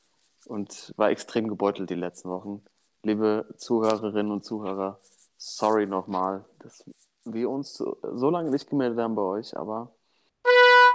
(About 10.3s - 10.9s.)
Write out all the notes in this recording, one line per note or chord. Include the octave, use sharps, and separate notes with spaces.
B4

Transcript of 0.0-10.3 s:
und war extrem gebeutelt die letzten Wochen. Liebe Zuhörerinnen und Zuhörer, sorry nochmal, dass wir uns so, so lange nicht gemeldet haben bei euch, aber